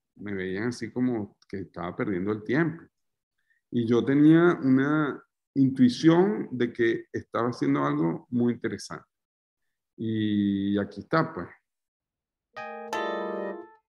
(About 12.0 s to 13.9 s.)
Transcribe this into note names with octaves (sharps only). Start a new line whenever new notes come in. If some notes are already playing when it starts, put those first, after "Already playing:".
A3 A#4 D#5 G5 G#5
G3 E4 F4 G#4 A4 D#5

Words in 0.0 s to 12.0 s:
me veían así como que estaba perdiendo el tiempo. Y yo tenía una intuición de que estaba haciendo algo muy interesante. Y aquí está, pues.